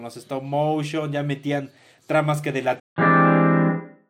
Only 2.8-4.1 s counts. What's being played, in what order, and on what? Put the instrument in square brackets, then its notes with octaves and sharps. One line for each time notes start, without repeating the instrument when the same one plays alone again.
[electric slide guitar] E3 G3 G#3 A#3 C4 D4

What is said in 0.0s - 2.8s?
los stop motion, ya metían tramas que de la